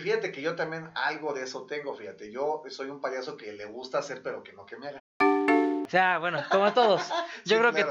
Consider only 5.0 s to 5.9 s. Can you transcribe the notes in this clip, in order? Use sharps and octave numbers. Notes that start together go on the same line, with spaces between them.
D4 G4 F#5
D4 F#4 A4 F5